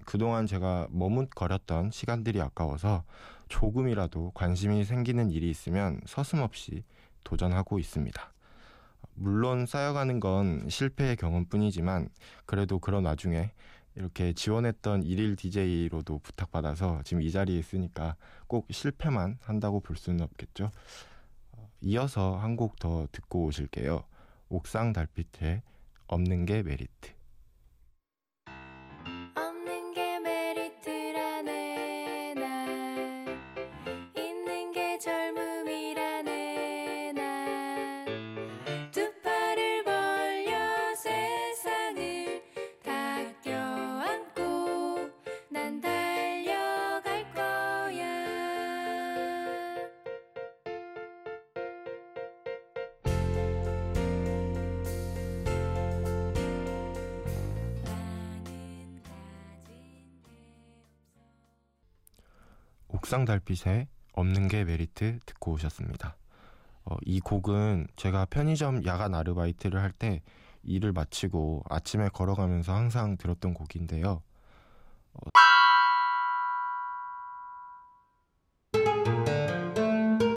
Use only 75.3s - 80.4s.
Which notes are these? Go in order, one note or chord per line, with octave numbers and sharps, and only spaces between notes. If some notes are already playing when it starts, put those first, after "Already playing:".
B5 C#6 E6 F6 G6
A4
G#4
A#2
D3
F3
A3
A#4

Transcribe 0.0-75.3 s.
그동안 제가 머뭇거렸던 시간들이 아까워서 조금이라도 관심이 생기는 일이 있으면 서슴없이 도전하고 있습니다. 물론 쌓여가는 건 실패의 경험뿐이지만 그래도 그런 와중에 이렇게 지원했던 일일 DJ로도 부탁받아서 지금 이 자리에 있으니까 꼭 실패만 한다고 볼 수는 없겠죠. 어, 이어서 한곡더 듣고 오실게요. 옥상 달빛에 없는 게 메리트. 옥상 달빛에 없는 게 메리트 듣고 오셨습니다. 어, 이 곡은 제가 편의점 야간 아르바이트를 할때 일을 마치고 아침에 걸어가면서 항상 들었던 곡인데요. 어,